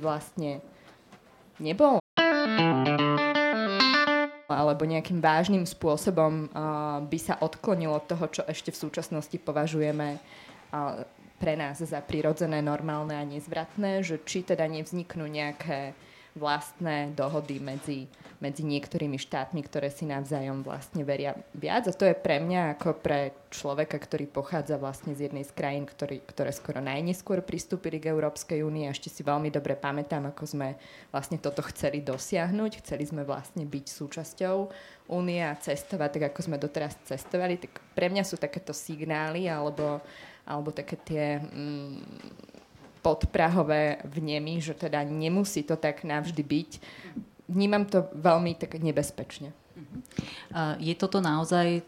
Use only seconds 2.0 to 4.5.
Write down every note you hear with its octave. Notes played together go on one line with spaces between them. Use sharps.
E4
D4
A3
E3
C3
D3
D3
D4
D4
A3
G3
C4
D4
D4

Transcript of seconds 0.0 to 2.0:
vlastne nebol